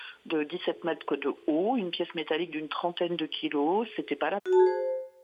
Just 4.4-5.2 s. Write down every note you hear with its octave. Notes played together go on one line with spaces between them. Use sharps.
F#4
A5
G#4
C5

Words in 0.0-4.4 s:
de 17 mètres de haut, une pièce métallique d'une trentaine de kilos, c'était pas la